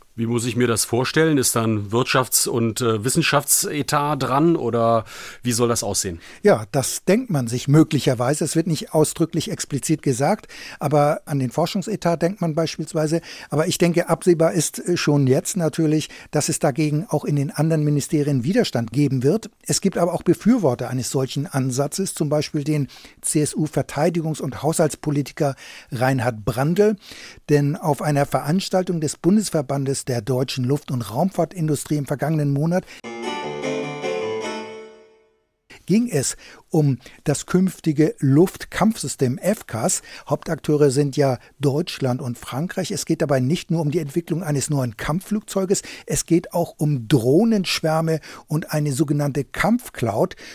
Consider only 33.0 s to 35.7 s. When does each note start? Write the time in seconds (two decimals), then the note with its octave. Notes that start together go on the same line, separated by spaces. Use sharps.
33.04 A#2
33.23 G3 D4 F#4 A4
33.43 D2
33.62 D3 A3 C4 D#4
33.83 D3
34.02 F#3 A3 C4
34.21 A2
34.41 A3 D#4 F#4 A4